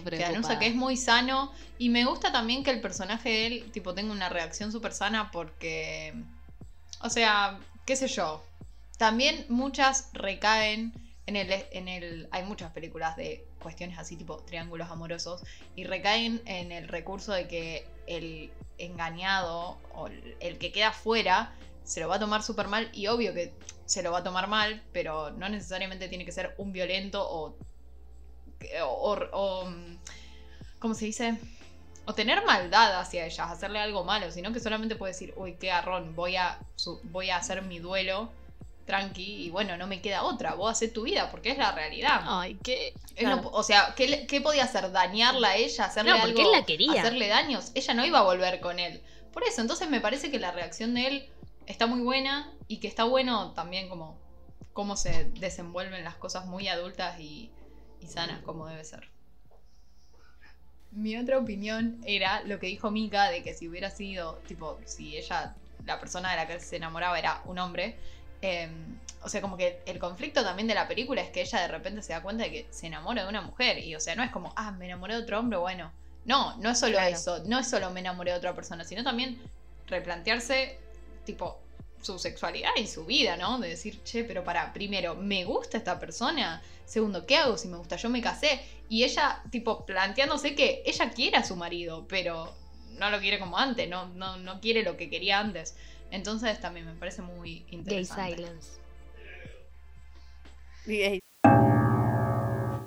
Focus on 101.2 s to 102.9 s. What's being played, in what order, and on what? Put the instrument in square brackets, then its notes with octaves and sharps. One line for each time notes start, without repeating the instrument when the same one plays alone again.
[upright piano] E1 A1 D#2 [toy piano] D4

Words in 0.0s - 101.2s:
que que es muy sano. Y me gusta también que el personaje de él, tipo, tenga una reacción súper sana porque. O sea, qué sé yo. También muchas recaen en el, en el. Hay muchas películas de cuestiones así, tipo triángulos amorosos. Y recaen en el recurso de que el engañado o el- el que queda fuera se lo va a tomar súper mal. Y obvio que se lo va a tomar mal, pero no necesariamente tiene que ser un violento o. o, o- ¿Cómo se dice? O tener maldad hacia ellas, hacerle algo malo, sino que solamente puede decir, uy, qué garrón, voy a, voy a hacer mi duelo tranqui y bueno, no me queda otra, vos haces tu vida, porque es la realidad. Ay, qué. No o sea, ¿qué, qué podía hacer? ¿Dañarla a ella? ¿Hacerle No, algo? él la quería. ¿Hacerle daños? Ella no iba a volver con él. Por eso, entonces me parece que la reacción de él está muy buena y que está bueno también como cómo se desenvuelven las cosas muy adultas y, y sanas como debe ser. Mi otra opinión era lo que dijo Mika de que si hubiera sido, tipo, si ella, la persona de la que se enamoraba era un hombre, eh, o sea, como que el conflicto también de la película es que ella de repente se da cuenta de que se enamora de una mujer y, o sea, no es como, ah, me enamoré de otro hombre, bueno. No, no es solo Claro. eso, no es solo me enamoré de otra persona, sino también replantearse, tipo, su sexualidad y su vida, ¿no? De decir, che, pero para, primero, ¿me gusta esta persona? Segundo, ¿qué hago si me gusta? Yo me casé. Y ella, tipo, planteándose que ella quiere a su marido, pero no lo quiere como antes, no, no, no quiere lo que quería antes. Entonces también me parece muy Gay interesante. silence. Y ahí